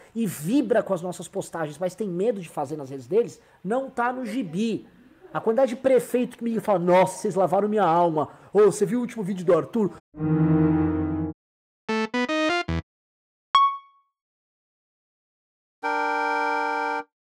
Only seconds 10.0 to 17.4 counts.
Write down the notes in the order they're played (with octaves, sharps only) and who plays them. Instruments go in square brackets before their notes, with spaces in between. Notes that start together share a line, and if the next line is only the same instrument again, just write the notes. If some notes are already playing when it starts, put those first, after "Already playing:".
[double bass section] F2 D#3 E3
[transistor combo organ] A3
B3
D#4
F4
E2
[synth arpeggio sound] C#6
[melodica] D4 A#4 G5